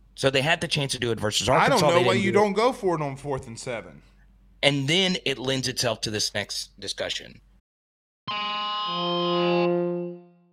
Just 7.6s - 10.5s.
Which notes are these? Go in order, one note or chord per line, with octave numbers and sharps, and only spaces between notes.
G#5 C6
F3